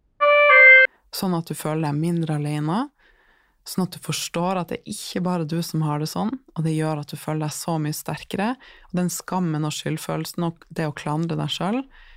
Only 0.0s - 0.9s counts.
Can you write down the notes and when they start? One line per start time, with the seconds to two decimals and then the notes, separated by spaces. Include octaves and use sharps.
0.21 D5
0.50 C5